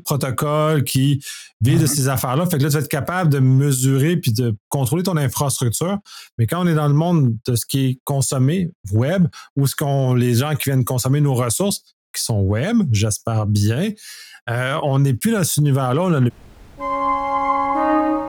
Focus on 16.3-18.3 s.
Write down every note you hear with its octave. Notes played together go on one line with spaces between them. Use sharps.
C#4 C6
D#4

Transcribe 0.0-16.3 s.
protocoles qui vivent de mm-hmm. ces affaires-là. Fait que là, tu vas être capable de mesurer puis de contrôler ton infrastructure. Mais quand on est dans le monde de ce qui est consommé web, ou ce qu'on les gens qui viennent consommer nos ressources, qui sont web, j'espère bien, euh, on n'est plus dans cet univers-là. On n'a